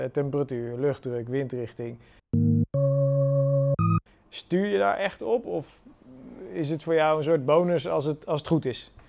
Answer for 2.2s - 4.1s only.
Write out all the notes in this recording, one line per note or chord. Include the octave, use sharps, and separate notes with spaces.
G#2 D#3 A#3
C#3 C#5
G#2 E3 D#6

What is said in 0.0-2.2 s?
temperatuur, luchtdruk, windrichting.